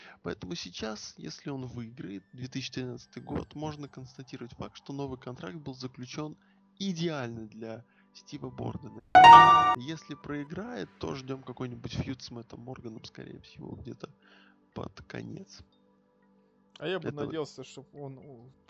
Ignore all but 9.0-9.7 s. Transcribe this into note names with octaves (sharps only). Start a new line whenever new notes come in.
F#5
A#5
D6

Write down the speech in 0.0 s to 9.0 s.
Поэтому сейчас, если он выиграет 2013 год, можно констатировать факт, что новый контракт был заключен идеально для Стива Бордена.